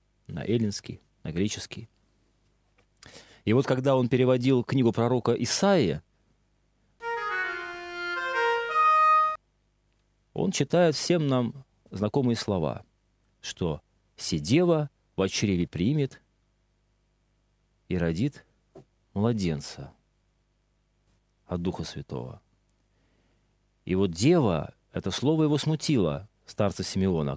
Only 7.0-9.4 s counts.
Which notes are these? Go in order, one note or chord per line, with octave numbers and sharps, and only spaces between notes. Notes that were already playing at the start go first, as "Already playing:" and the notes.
A#4
G#4
F#4
F4
C5
A#4
D#5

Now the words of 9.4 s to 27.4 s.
он читает всем нам знакомые слова, что «Сидева в чреве примет и родит младенца от Духа Святого». И вот дева, это слово его смутило, старца Симеона.